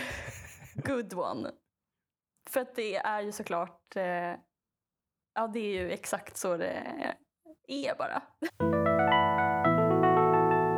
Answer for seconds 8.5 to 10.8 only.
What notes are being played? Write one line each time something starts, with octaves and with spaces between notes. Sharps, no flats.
F#2 E3 A3 E4 B4
D5
E5
F#5
A5
B5
F#5
A1 A2 E3 B3 E4 E5
A4
F#4
F#4
A4
A5
A5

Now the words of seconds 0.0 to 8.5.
Good one. För att det är ju såklart, eh, ja det är ju exakt så det är bara.